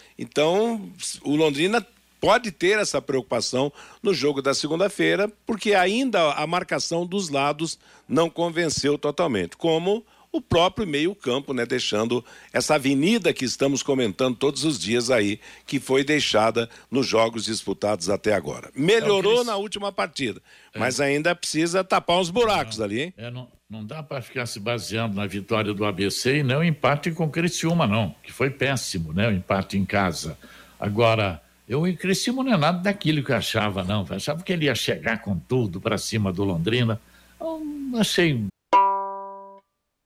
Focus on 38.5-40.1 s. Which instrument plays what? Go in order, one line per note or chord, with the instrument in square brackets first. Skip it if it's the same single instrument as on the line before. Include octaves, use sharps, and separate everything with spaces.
[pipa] G3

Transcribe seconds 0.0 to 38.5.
Então, o Londrina pode ter essa preocupação no jogo da segunda-feira, porque ainda a marcação dos lados não convenceu totalmente, como o próprio meio-campo, né, deixando essa avenida que estamos comentando todos os dias aí, que foi deixada nos jogos disputados até agora. Melhorou é na última partida, é. mas ainda precisa tapar uns buracos não, ali, hein? É, não, não dá para ficar se baseando na vitória do ABC e não empate com o Criciúma, não, que foi péssimo, né, o empate em casa. Agora, eu Criciúma não é nada daquilo que eu achava, não. Eu achava que ele ia chegar com tudo para cima do Londrina. Eu achei